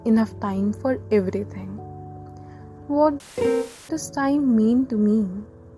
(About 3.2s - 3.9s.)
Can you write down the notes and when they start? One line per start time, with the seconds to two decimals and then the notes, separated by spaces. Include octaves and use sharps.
3.38 C5
3.41 A#4
3.44 C4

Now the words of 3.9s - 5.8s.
does time mean to me?